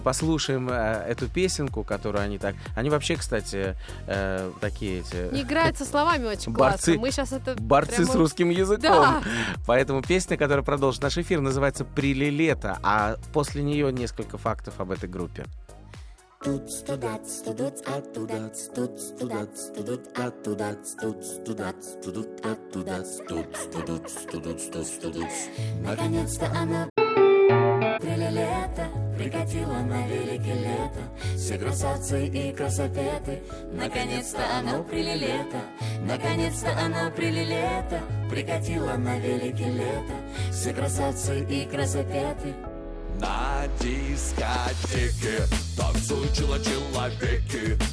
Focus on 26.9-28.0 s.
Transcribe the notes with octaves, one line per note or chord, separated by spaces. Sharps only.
A4
G4
A#2
A3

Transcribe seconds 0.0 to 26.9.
послушаем э, эту песенку, которую они так... Они вообще, кстати, э, такие эти... Не играет со словами очень Борцы- классно. Мы сейчас это Борцы прямо- с русским языком. Да. Поэтому песня, которая продолжит наш эфир, называется «Прилилета», а после нее несколько фактов об этой группе. Тут студат, студут, оттуда, тут студат, студут, оттуда, тут студат, студут, тут студут, студут, студ, студут. Наконец-то оно